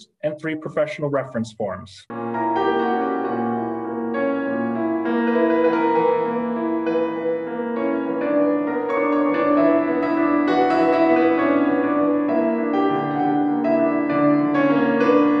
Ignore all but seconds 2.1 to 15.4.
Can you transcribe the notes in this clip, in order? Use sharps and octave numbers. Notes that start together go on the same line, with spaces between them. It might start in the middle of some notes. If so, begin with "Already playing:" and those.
Already playing: A#2 A#3 C#4
E4 A#4 A#5
G4 G5
A#3
F#4 F#5
C#4
G4 G5
A#2 F#4 F#5
E4
A#3
C#4 C#5
A#2
E4
A#3
B4
E4
B4
E3 B4
A#4
E3
A#3
E4
E3 B4
E3
A#3
C#4 E4 C#5
E3
D4 D5
E3
B3 A#4 A#5
C#5 C#6
D4
C#5 C#6
E3
D4 D5
E3 E4 E5
B3
E4 E5
D4
E3 F#4 F#5
E4 E5
E3
E4 E5
B3
B4
C#4 D4 C#5
E3
D4 D5
E3
A#3 E4 E5
D4
G4 G5
D3
F#5
D3 G4 G5
A#3
E4 E5
D4
D3 D4 D5
D3
C#4 C#5
A#3
D4 B4